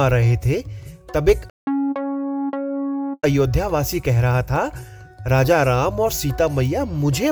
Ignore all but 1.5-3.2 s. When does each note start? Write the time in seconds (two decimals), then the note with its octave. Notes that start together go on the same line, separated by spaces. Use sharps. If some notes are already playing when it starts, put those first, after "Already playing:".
1.67 C#4
1.96 C#4
2.53 C#4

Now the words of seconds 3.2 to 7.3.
अयोध्या वासी कह रहा था, राजा राम और सीता मैया मुझे